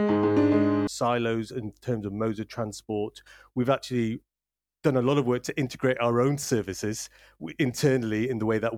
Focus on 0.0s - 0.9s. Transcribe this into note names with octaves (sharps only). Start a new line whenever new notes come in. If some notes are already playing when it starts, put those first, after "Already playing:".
Already playing: G#3
G#2
G#2
D4
G#3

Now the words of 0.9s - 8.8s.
silos in terms of modes of transport, we've actually done a lot of work to integrate our own services internally in the way that